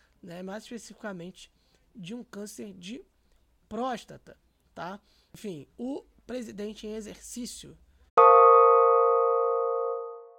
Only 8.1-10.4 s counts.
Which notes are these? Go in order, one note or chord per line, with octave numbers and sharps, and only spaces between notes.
A#4 C5 F5 A5 C#6 D#6